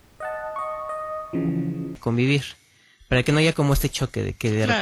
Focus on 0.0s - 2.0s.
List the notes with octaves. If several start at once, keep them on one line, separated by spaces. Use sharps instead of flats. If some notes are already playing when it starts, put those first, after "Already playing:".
D#5 F#5 A5
D#5 C#6
D#5
C#3 E3 F3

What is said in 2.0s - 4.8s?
convivir. Para que no haya como este choque de que de Claro,